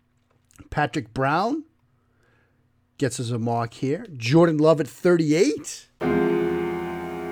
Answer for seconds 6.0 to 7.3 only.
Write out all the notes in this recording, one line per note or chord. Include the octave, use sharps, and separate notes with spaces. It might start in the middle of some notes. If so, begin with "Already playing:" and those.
E2 C3 F3 G#3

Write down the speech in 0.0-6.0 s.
Patrick Brown gets us a mark here. Jordan Love at 38.